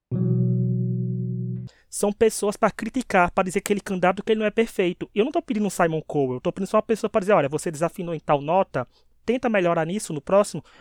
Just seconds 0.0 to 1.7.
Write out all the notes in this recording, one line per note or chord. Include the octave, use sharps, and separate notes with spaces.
B2 E3 F#3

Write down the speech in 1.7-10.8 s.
são pessoas para criticar, para dizer que ele candidato que ele não é perfeito. Eu não tô pedindo um Simon Cowell, eu tô pedindo só uma pessoa para dizer, olha, você desafinou em tal nota, tenta melhorar nisso no próximo,